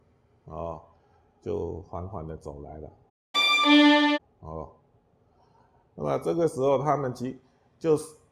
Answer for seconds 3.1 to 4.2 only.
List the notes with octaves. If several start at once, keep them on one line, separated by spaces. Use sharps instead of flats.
D6
D4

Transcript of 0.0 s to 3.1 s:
哦，就缓缓的走来了，